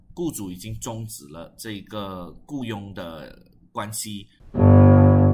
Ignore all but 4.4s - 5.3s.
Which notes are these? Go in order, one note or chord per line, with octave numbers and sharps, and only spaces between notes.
G1 G2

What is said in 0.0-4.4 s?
雇主已经终止了这个雇佣的关系。